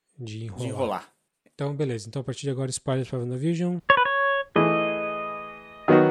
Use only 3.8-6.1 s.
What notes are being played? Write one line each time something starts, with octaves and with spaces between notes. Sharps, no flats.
C#5
B4
C#5
E3 A3 E4 G#4 D#5
D#3 F#3 B3 D#4 F#4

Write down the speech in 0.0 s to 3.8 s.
de enrolar. de enrolar. Então, beleza. Então, a partir de agora, spoilers pra WandaVision.